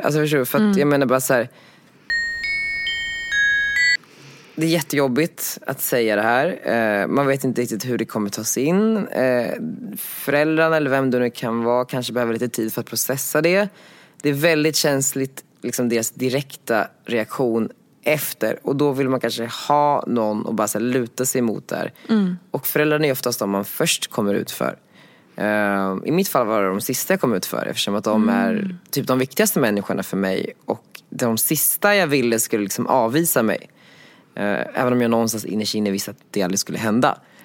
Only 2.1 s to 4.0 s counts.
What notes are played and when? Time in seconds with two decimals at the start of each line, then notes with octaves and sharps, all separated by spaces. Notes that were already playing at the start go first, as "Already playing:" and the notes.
Already playing: A#6
2.44 C#7
2.87 G7
3.32 G#6
3.76 B6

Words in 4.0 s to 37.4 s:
Det är jättejobbigt att säga det här. Eh, man vet inte riktigt hur det kommer tas in. Eh, föräldrarna eller vem det nu kan vara kanske behöver lite tid för att processa det. Det är väldigt känsligt, liksom deras direkta reaktion efter. Och då vill man kanske ha någon och bara så här, luta sig mot där. Och föräldrarna är oftast de man först kommer ut för. Eh, I mitt fall var det de sista jag kom ut för eftersom att de är typ de viktigaste människorna för mig. Och de sista jag ville skulle liksom avvisa mig. Eh, även om jag någonstans inne visste att det aldrig skulle hända.